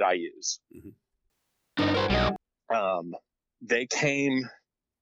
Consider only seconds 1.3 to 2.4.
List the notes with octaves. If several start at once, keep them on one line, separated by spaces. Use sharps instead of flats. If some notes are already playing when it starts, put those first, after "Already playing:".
G1 D4 D#4
E4 F#4 A#4 C5 G#5
B1 G3 D#5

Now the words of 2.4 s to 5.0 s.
um, they came,